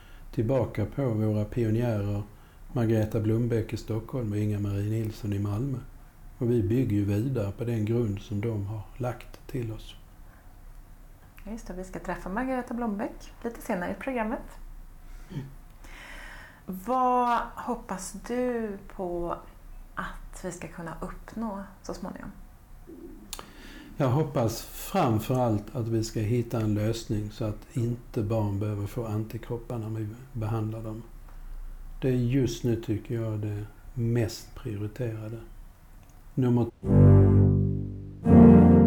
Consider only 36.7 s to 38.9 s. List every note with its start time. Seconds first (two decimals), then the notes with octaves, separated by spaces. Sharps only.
36.86 G1 G2 D3
38.24 F2 D3 G3 A#3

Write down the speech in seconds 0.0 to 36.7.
tillbaka på våra pionjärer Margareta Blombeck i Stockholm och Inga-Marie Nilsson i Malmö. Och vi bygger ju vidare på den grund som de har lagt till oss. Just det, vi ska träffa Margareta Blombeck lite senare i programmet. Mm. Vad hoppas du på att vi ska kunna uppnå så småningom? Jag hoppas framför allt att vi ska hitta en lösning så att inte barn behöver få antikroppar när vi behandlar dem. Det är just nu, tycker jag, det mest prioriterade. Nummer